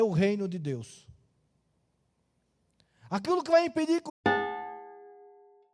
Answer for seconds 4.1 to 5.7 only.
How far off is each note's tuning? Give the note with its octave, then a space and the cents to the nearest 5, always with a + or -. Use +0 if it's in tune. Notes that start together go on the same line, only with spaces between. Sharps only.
G#4 -30 F#5 -25 A5 +0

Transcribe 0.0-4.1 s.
o reino de Deus. Aquilo que vai impedir que